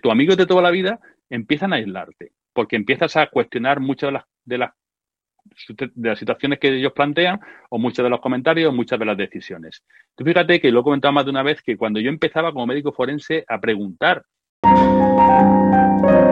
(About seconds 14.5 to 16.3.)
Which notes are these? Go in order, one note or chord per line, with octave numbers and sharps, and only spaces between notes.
G2 F3 C4 A#5
A#5
G#5
A#5
G5
G2 F3 C4 G#5
G5
C#5
F3 C4 D#5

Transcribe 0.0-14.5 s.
tus amigos de toda la vida empiezan a aislarte porque empiezas a cuestionar muchas de las, de las, de las situaciones que ellos plantean o muchos de los comentarios o muchas de las decisiones. Tú fíjate que lo he comentado más de una vez que cuando yo empezaba como médico forense a preguntar